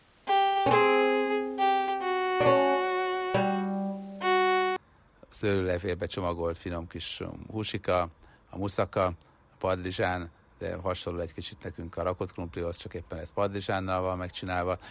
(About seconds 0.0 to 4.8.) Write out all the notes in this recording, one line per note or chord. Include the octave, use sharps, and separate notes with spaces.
G4
C#4
C4 G#4
G4
F#4
D4
C#4
G3
F#4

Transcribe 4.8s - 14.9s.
szőlőlevélbe csomagolt finom kis húsika, a muszaka, a padlizsán, de hasonló egy kicsit nekünk a rakott krumplihoz, csak éppen ez padlizsánnal van megcsinálva.